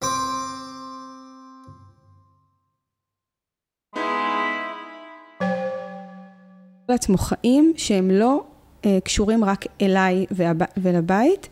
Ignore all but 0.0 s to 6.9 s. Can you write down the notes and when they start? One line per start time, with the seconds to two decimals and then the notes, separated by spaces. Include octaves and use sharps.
0.02 C4 C5 D6
3.96 G#3 B3 D#4 E4 G#4 B5
5.40 F#3 C5 G5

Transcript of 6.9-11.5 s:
לעצמו חיים שהם לא אה, קשורים רק אליי והב... ולבית,